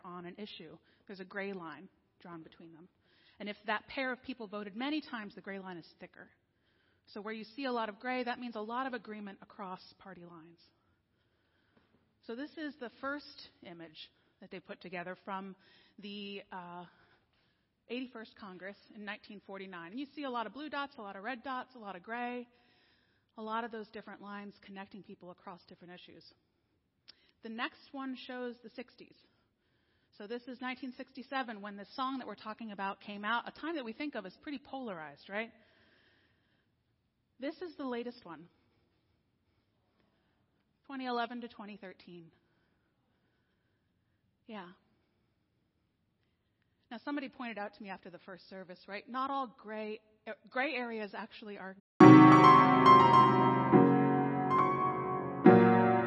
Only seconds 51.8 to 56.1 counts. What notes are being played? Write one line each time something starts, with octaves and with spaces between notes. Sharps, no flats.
C3 D#3 F#3 C#6
C#6
C6
C6
A#5
C6
C#3 F#3 A#3
C6
C#6
A#2 F#3 A#3